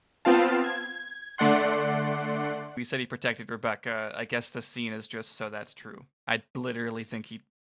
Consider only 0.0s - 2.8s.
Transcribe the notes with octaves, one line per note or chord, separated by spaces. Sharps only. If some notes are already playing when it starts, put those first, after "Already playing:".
B3 C4 F4 F5 A5
G#6
D3 A3 D5 F#5 C6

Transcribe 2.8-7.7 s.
He said he protected Rebecca. I guess the scene is just so that's true. I literally think he